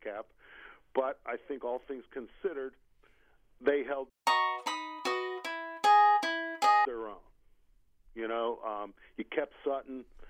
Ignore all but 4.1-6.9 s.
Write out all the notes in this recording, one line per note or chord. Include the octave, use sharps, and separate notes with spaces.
F#4 B4 D#5 A#5 C#6
D#4 B5 D#6
F#4 B4 D#5
E4
G#4 D#5
E4
G#4 D#5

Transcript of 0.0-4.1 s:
cap. But I think all things considered, they held